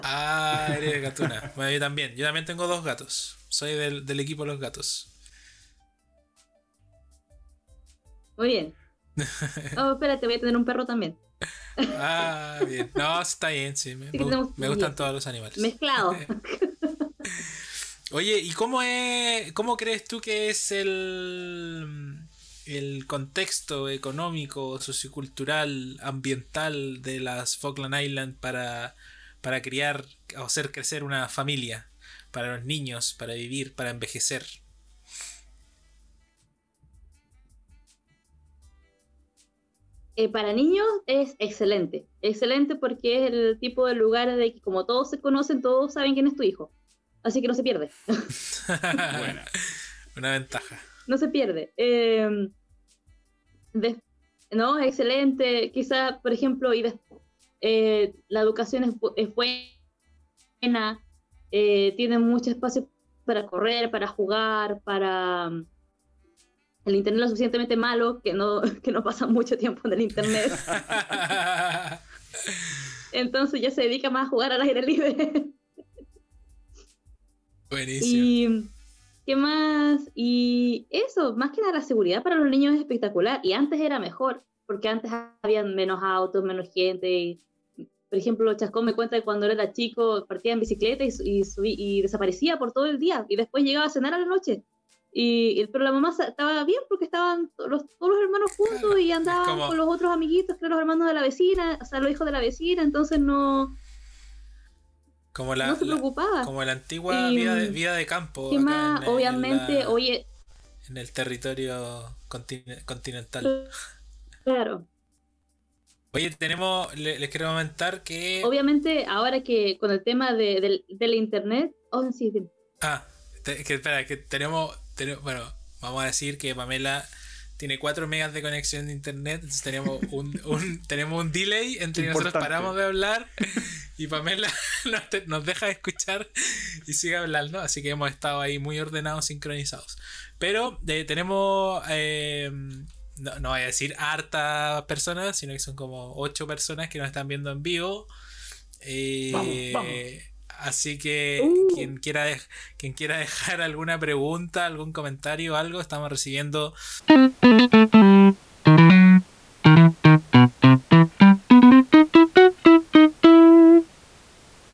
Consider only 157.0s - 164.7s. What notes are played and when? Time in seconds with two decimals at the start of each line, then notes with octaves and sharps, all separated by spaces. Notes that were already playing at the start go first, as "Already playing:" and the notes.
157.10 D#4
157.16 C4
157.44 B3
157.51 A3
157.59 B3
157.73 A3
157.94 A3
158.02 G3
158.67 D#3
158.78 E3
158.90 F#3
159.66 D#3
159.77 E3
160.05 D#3
160.34 B2
160.64 C3
160.92 E3
161.21 G3
161.51 B3
161.63 B3
161.72 C4
161.94 D#4
162.15 E4
162.37 F#4
162.66 E4
162.95 D#4
163.24 E4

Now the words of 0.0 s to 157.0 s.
Ah, eres gatuna. Bueno, yo también. Yo también tengo dos gatos. Soy del, del equipo de los gatos. Muy bien. Oh, espérate, voy a tener un perro también. Ah, bien. No, está bien, sí. Me, me gustan todos los animales. Mezclado. Oye, ¿y cómo es, cómo crees tú que es el, el contexto económico, sociocultural, ambiental de las Falkland Islands para, para criar o hacer crecer una familia, para los niños, para vivir, para envejecer? Eh, para niños es excelente. Excelente porque es el tipo de lugar de que como todos se conocen, todos saben quién es tu hijo. Así que no se pierde. Buena. Una ventaja. no se pierde. Eh, de- no, excelente. Quizá, por ejemplo, y des- eh, la educación es, es buena, eh, tiene mucho espacio para correr, para jugar, para... El internet lo suficientemente malo que no, que no pasa mucho tiempo en el internet. Entonces ya se dedica más a jugar al aire libre. Buenísimo. Y qué más, y eso, más que nada la seguridad para los niños es espectacular. Y antes era mejor, porque antes había menos autos, menos gente. Y, por ejemplo, Chascón me cuenta que cuando él era chico partía en bicicleta y, y, subí- y desaparecía por todo el día. Y después llegaba a cenar a la noche. Y, y- pero la mamá estaba bien porque estaban to- los, todos los hermanos juntos y andaban como- con los otros amiguitos, que eran los hermanos de la vecina, o sea, los hijos de la vecina. Entonces no, como la, no se la- preocupaba. como la antigua Y, vida, de, vida de campo. ¿Qué acá más? en- en Obviamente, la- oye, en el territorio contine- continental. claro. Oye, tenemos, le- les quiero comentar que... Obviamente, ahora que con el tema de, del, del internet, oh, sí, sí. Ah, te- que espera, que tenemos, tenemos- bueno, vamos a decir que Pamela tiene 4 megas de conexión de internet, entonces tenemos un, un- tenemos un delay entre nosotros paramos de hablar y Pamela nos, te- nos deja de escuchar y sigue hablando, así que hemos estado ahí muy ordenados, sincronizados. Pero eh, tenemos, eh, no, no voy a decir hartas personas, sino que son como 8 personas que nos están viendo en vivo. Eh, Vamos, vamos. Así que Uh. quien quiera quien quiera dejar alguna pregunta, algún comentario algo, estamos recibiendo